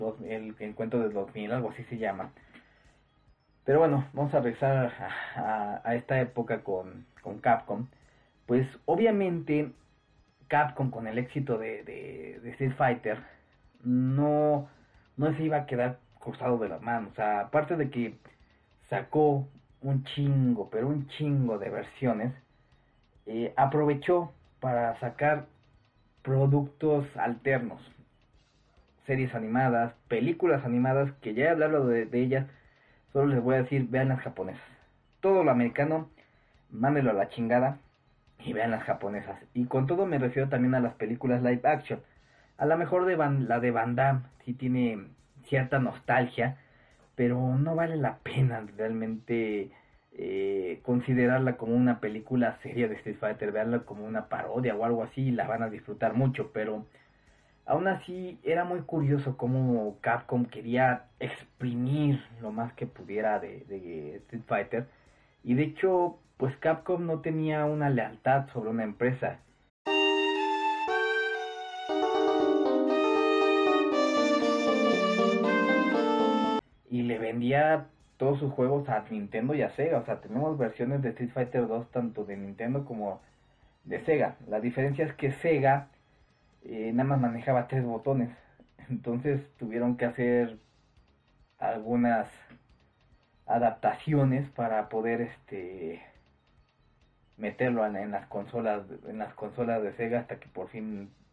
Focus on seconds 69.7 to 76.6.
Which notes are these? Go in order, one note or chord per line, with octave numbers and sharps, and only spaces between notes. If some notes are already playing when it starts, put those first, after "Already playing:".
D#4 G4 A#5
A5
F#4 A4 G5
F#5
D#4 G4
F#4 A4
D#4 G4
D#4 G4
D4 F#4
C4 D#4
D#4 G4 D#5
A4
D#4 G4
D#4 G4
D4 F#4
C4 D#4 D5
A#3 D4
A#3 D4 D5
A#3
A3 C4
A#3
F#3 A3
G3 A#3
A#3 D4 C5
C4 D#4
A#3 D4 A4
A3 C4
A3